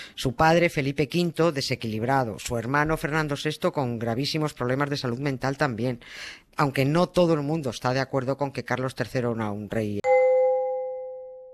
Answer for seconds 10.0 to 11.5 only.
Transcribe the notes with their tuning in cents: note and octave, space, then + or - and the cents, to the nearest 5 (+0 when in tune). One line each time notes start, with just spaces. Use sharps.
C5 -30 G#5 -40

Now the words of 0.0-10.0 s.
Su padre, Felipe V, desequilibrado. Su hermano, Fernando VI, con gravísimos problemas de salud mental también. Aunque no todo el mundo está de acuerdo con que Carlos III era un rey